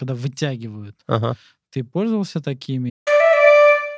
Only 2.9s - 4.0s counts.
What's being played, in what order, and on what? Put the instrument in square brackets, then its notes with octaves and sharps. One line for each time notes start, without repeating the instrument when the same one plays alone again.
[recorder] D5
E5
D5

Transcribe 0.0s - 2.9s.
когда вытягивают. Ага. Ты пользовался такими?